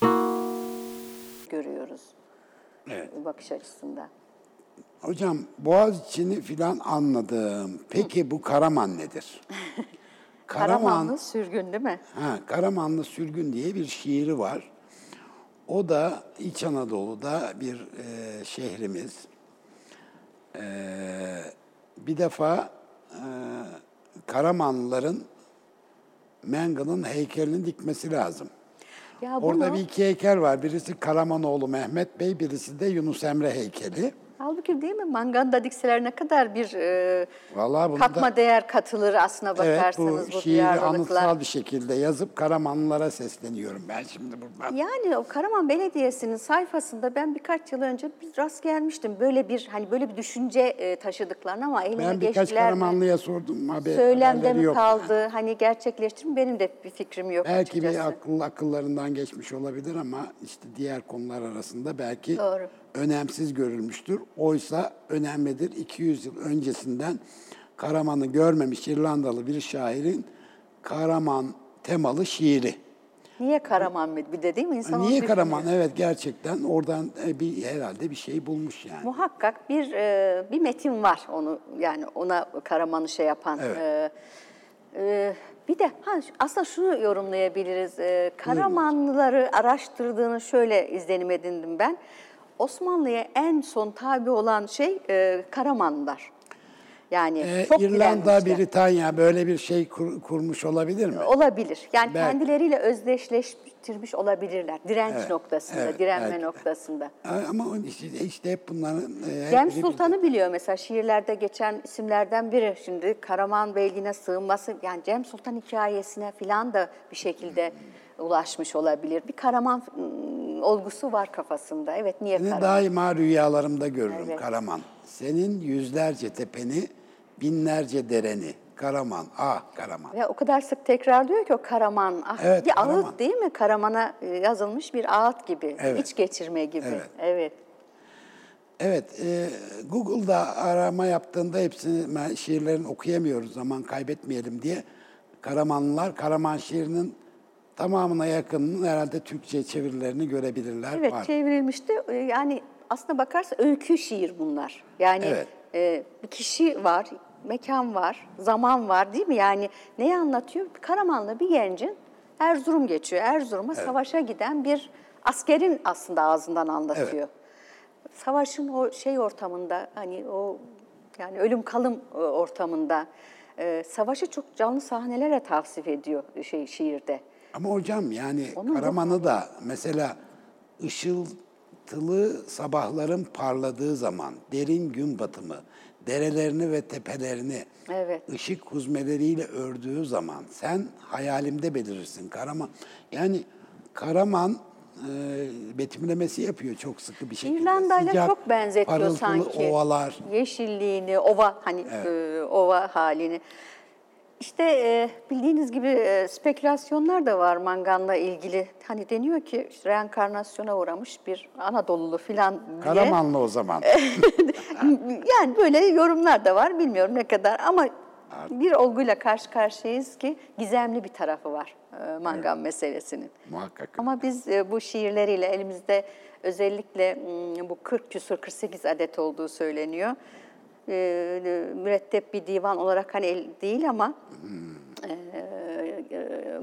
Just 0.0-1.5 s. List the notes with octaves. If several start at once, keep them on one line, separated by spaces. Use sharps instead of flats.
A#3 E4 F#4